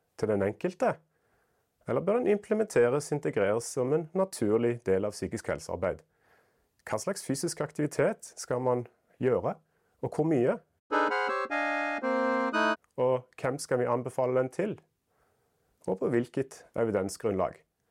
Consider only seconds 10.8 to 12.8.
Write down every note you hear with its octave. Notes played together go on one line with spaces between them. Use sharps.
D4 D#4 G#4 A4 B4
G#4 C5 F#5 B5 F6
G4 C5 C#5 E6
D4 D#5 F5 G#5
A#3 C4 C5
A3 D#4 E4 D#6 F#6